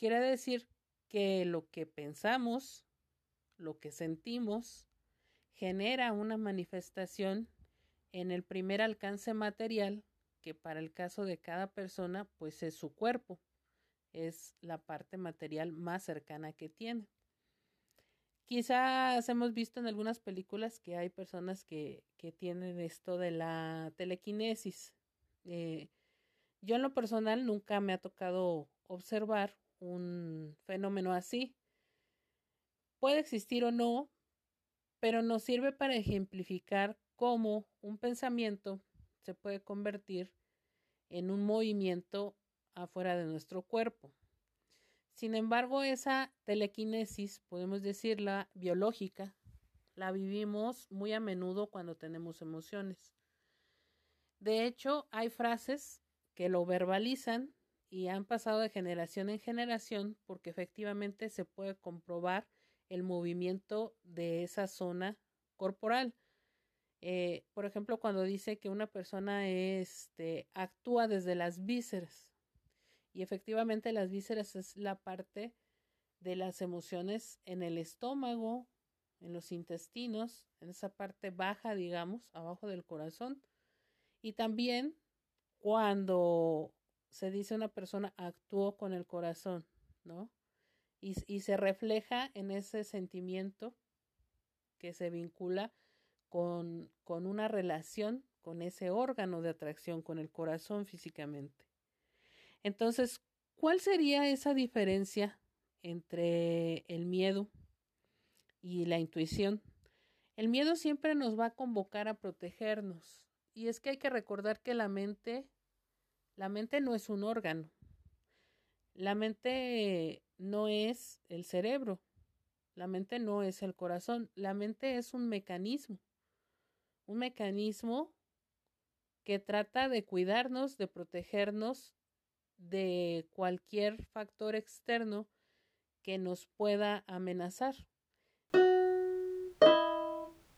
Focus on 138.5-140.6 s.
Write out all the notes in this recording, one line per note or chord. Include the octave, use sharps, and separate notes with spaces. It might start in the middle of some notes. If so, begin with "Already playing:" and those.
F#4
E4 D#5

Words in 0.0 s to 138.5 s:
quiere decir que lo que pensamos, lo que sentimos, genera una manifestación en el primer alcance material, que para el caso de cada persona, pues es su cuerpo, es la parte material más cercana que tiene. Quizás hemos visto en algunas películas que hay personas que, que tienen esto de la telequinesis. Eh, yo en lo personal nunca me ha tocado observar un fenómeno así. Puede existir o no, pero nos sirve para ejemplificar cómo un pensamiento se puede convertir en un movimiento afuera de nuestro cuerpo. Sin embargo, esa telequinesis, podemos decirla biológica, la vivimos muy a menudo cuando tenemos emociones. De hecho, hay frases que lo verbalizan y han pasado de generación en generación porque efectivamente se puede comprobar el movimiento de esa zona corporal. Eh, por ejemplo, cuando dice que una persona este, actúa desde las vísceras, y efectivamente las vísceras es la parte de las emociones en el estómago, en los intestinos, en esa parte baja, digamos, abajo del corazón. Y también cuando se dice una persona actuó con el corazón, ¿no? Y, y se refleja en ese sentimiento que se vincula con, con una relación con ese órgano de atracción, con el corazón físicamente. Entonces, ¿cuál sería esa diferencia entre el miedo y la intuición? El miedo siempre nos va a convocar a protegernos. Y es que hay que recordar que la mente, la mente no es un órgano. La mente no es el cerebro. La mente no es el corazón. La mente es un mecanismo. Un mecanismo que trata de cuidarnos, de protegernos de cualquier factor externo que nos pueda amenazar,